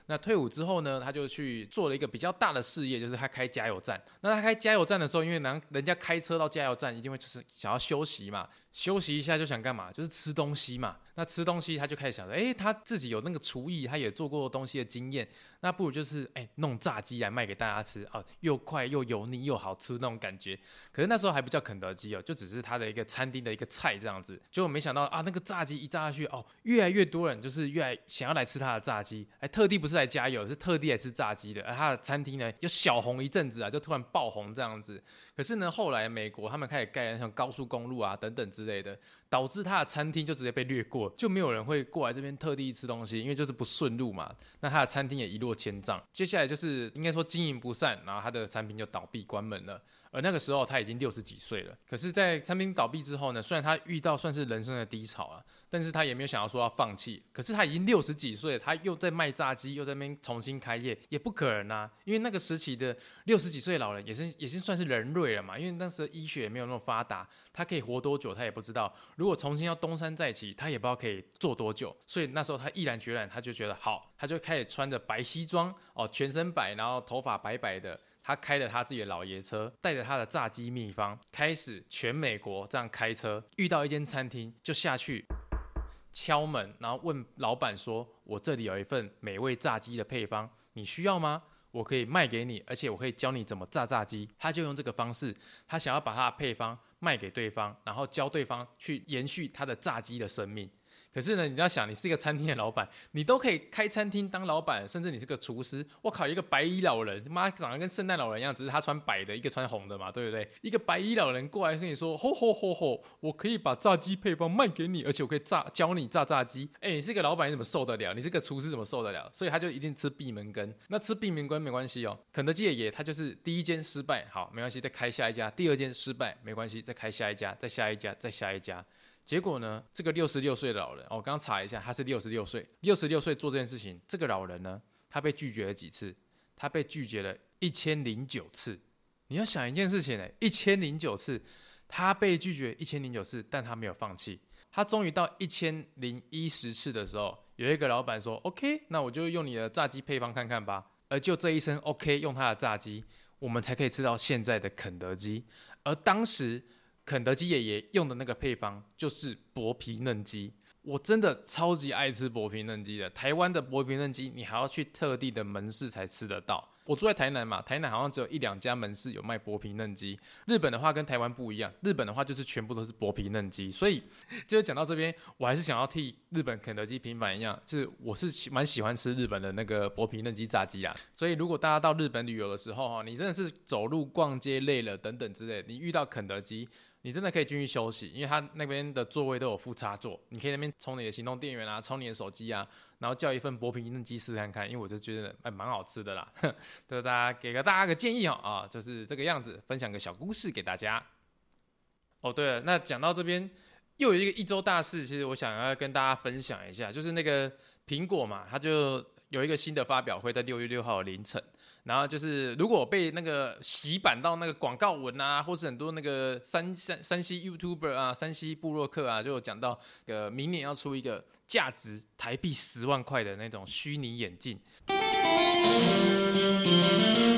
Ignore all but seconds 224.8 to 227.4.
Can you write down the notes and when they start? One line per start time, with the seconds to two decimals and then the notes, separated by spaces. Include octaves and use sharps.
224.89 G4
225.01 A4
225.13 G4
225.25 E4
225.37 F4
225.54 F4
225.64 A3
225.69 A#3
225.79 F3
225.85 G3
226.35 G3
226.66 F3
226.82 G3
226.99 A3
227.15 A#3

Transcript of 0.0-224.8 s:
那退伍之后呢，他就去做了一个比较大的事业，就是他开加油站。那他开加油站的时候，因为人人家开车到加油站一定会就是想要休息嘛，休息一下就想干嘛？就是吃东西嘛。那吃东西他就开始想着，哎，他自己有那个厨艺，他也做过东西的经验，那不如就是哎弄炸鸡来卖给大家吃啊，又快又油腻又好吃。那种感觉，可是那时候还不叫肯德基哦，就只是他的一个餐厅的一个菜这样子。结果没想到啊，那个炸鸡一炸下去哦，越来越多人就是越来想要来吃他的炸鸡，哎，特地不是来加油，是特地来吃炸鸡的。而他的餐厅呢，就小红一阵子啊，就突然爆红这样子。可是呢，后来美国他们开始盖像高速公路啊等等之之类的，导致他的餐厅就直接被掠过，就没有人会过来这边特地吃东西，因为就是不顺路嘛。那他的餐厅也一落千丈。接下来就是应该说经营不善，然后他的产品就倒闭关门了。而那个时候他已经六十几岁了，可是，在餐厅倒闭之后呢，虽然他遇到算是人生的低潮啊，但是他也没有想要说要放弃。可是他已经六十几岁，他又在卖炸鸡，又在那边重新开业，也不可能啊，因为那个时期的六十几岁老人也是也是算是人瑞了嘛，因为当时的医学也没有那么发达，他可以活多久他也不知道。如果重新要东山再起，他也不知道可以做多久。所以那时候他毅然决然，他就觉得好，他就开始穿着白西装哦，全身白，然后头发白白的。他开着他自己的老爷车，带着他的炸鸡秘方，开始全美国这样开车。遇到一间餐厅，就下去敲门，然后问老板说：“我这里有一份美味炸鸡的配方，你需要吗？我可以卖给你，而且我可以教你怎么炸炸鸡。”他就用这个方式，他想要把他的配方卖给对方，然后教对方去延续他的炸鸡的生命。可是呢，你要想，你是一个餐厅的老板，你都可以开餐厅当老板，甚至你是个厨师。我靠，一个白衣老人，妈长得跟圣诞老人一样，只是他穿白的，一个穿红的嘛，对不对？一个白衣老人过来跟你说：“吼吼吼吼，我可以把炸鸡配方卖给你，而且我可以炸教你炸炸鸡。”哎，你是个老板，你怎么受得了？你是个厨师，怎么受得了？所以他就一定吃闭门羹。那吃闭门羹没关系哦。肯德基爷爷他就是第一间失败，好，没关系，再开下一家；第二间失败，没关系，再开下一家，再下一家，再下一家。结果呢？这个六十六岁的老人，我刚刚查一下，他是六十六岁。六十六岁做这件事情，这个老人呢，他被拒绝了几次？他被拒绝了一千零九次。你要想一件事情呢，一千零九次，他被拒绝一千零九次，但他没有放弃。他终于到一千零一十次的时候，有一个老板说：“OK，那我就用你的炸鸡配方看看吧。”而就这一声 “OK”，用他的炸鸡，我们才可以吃到现在的肯德基。而当时。肯德基爷爷用的那个配方就是薄皮嫩鸡，我真的超级爱吃薄皮嫩鸡的。台湾的薄皮嫩鸡，你还要去特地的门市才吃得到。我住在台南嘛，台南好像只有一两家门市有卖薄皮嫩鸡。日本的话跟台湾不一样，日本的话就是全部都是薄皮嫩鸡。所以，就是讲到这边，我还是想要替日本肯德基平反一样，就是我是蛮喜欢吃日本的那个薄皮嫩鸡炸鸡啊。所以，如果大家到日本旅游的时候哈，你真的是走路逛街累了等等之类，你遇到肯德基。你真的可以进去休息，因为他那边的座位都有副插座，你可以那边充你的行动电源啊，充你的手机啊，然后叫一份薄皮嫩鸡试看看，因为我就觉得还蛮好吃的啦。就大家给个大家个建议哦，啊，就是这个样子，分享个小故事给大家。哦，对了，那讲到这边又有一个一周大事，其实我想要跟大家分享一下，就是那个苹果嘛，它就。有一个新的发表会在六月六号凌晨，然后就是如果被那个洗版到那个广告文啊，或是很多那个山山山西 YouTuber 啊、山西部落客啊，就讲到，呃，明年要出一个价值台币十万块的那种虚拟眼镜，